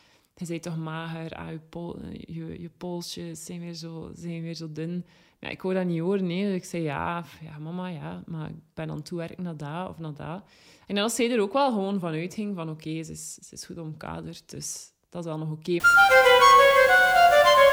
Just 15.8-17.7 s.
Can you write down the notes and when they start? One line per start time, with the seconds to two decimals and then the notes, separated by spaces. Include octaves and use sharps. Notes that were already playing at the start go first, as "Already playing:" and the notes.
15.84 F6
15.97 G5
16.10 C5
16.24 B4
16.41 C#6
16.58 C#5
16.75 C5
16.88 F#5
17.14 F5
17.31 D5
17.45 C6
17.56 C#5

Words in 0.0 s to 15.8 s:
je bent toch mager, ah, je, pol, je, je polsjes zijn weer, zo, zijn weer zo dun. Ja, ik wou dat niet horen, nee. Ik zei, ja, ja, mama, ja, maar ik ben aan het toewerken naar dat of naar dat. En dan als zij er ook wel gewoon van uitging van, oké, ze, is, ze is goed omkaderd, dus dat is wel nog oké.